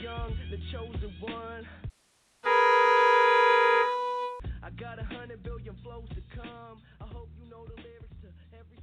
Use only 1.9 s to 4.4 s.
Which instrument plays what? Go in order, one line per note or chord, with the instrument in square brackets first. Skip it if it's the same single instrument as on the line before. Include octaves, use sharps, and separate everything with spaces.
[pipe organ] G#4 A#4 [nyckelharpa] B4